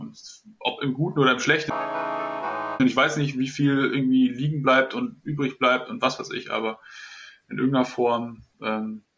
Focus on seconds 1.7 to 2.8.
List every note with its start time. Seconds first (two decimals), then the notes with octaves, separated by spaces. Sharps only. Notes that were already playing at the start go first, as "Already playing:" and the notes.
Already playing: C#3 E3 A3 D#4
1.79 C#5
1.94 B4
2.19 A4
2.42 A2 E3 G#3 D#4 F#4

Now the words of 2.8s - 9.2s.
Und ich weiß nicht, wie viel irgendwie liegen bleibt und übrig bleibt und was weiß ich, aber in irgendeiner Form ähm,